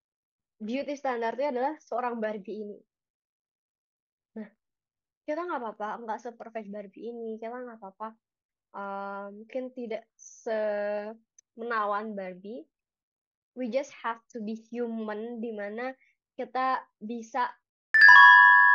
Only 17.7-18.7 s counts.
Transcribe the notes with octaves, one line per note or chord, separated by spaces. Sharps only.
A6
G#6
B5
C#6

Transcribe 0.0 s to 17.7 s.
beauty standarnya adalah seorang Barbie ini. Nah, kita nggak apa-apa, nggak se-perfect Barbie ini. Kita nggak apa-apa, uh, mungkin tidak semenawan Barbie. We just have to be human, di mana kita bisa